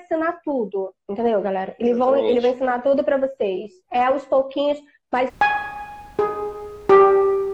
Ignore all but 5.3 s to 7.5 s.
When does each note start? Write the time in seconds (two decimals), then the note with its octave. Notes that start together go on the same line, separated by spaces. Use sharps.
5.41 G#5
6.19 G#4
6.89 G4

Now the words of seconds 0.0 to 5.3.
ensinar tudo, entendeu, galera? Ele, vão, ele vai ensinar tudo para vocês. É aos pouquinhos, mas